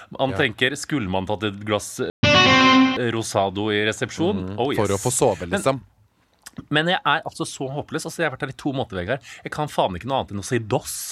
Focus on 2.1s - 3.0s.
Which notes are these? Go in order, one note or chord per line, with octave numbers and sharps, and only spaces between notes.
D4
F#4
C4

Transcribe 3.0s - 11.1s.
Rosado i resepsjon? Oh, yes. For å få sove, liksom. Men jeg er altså så håpløs. Altså, jeg har vært her i to måneder, Vegard. Jeg kan faen ikke noe annet enn å si dos